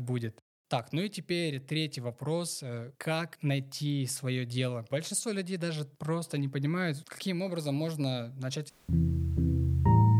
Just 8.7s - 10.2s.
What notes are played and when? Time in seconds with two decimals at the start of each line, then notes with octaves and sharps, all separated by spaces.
8.89 E2 C3 E3
9.37 E2 C3 E3
9.85 A2 E3 G3 A#5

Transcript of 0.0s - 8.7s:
и будет. Так, ну и теперь третий вопрос. Э, как найти свое дело? Большинство людей даже просто не понимают, каким образом можно начать